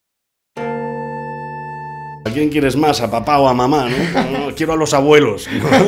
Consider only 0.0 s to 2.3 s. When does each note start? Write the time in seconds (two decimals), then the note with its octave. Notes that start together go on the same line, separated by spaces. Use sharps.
0.57 D2 A#3 A5